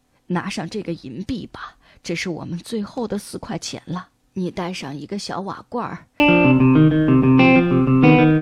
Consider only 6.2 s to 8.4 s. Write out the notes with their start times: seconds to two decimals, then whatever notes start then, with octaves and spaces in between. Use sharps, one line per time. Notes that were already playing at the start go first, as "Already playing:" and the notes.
Already playing: D4
6.28 F3
6.45 C3
6.60 C3
6.75 D#3
6.91 D#3
7.08 C3
7.23 C3
7.39 F3 C4
7.56 F3
7.71 C3
7.87 C3
8.03 D#3 B3
8.19 D#3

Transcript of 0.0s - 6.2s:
拿上这个银币吧，这是我们最后的四块钱了。你带上一个小瓦罐儿，